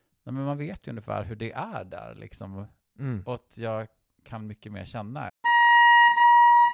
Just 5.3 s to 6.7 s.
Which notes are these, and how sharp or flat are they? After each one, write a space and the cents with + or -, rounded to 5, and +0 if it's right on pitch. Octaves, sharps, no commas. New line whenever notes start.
A#5 +30
A#5 +40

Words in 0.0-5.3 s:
nej men man vet ju ungefär hur det är där liksom. Mm. Och att jag kan mycket mer känna